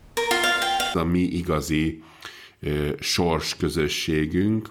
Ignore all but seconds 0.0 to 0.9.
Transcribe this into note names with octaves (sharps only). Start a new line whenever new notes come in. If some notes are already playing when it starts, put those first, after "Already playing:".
A#4
F4
F5
G5
F5